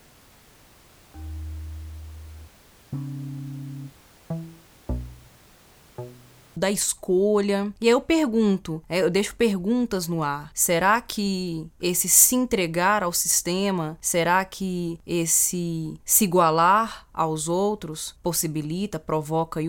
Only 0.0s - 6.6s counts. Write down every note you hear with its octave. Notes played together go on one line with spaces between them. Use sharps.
D#2
C#3 C4 D4
E3
B1
B2